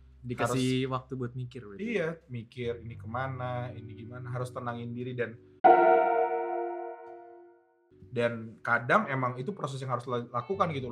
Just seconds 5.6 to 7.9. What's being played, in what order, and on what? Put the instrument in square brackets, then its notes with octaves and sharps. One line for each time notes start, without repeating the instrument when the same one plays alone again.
[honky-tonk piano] F4 A#4 E5 F#5